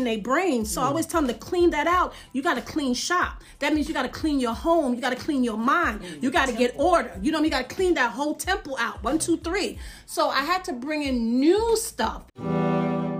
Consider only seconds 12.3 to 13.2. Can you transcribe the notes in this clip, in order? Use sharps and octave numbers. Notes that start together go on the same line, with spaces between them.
E2 G3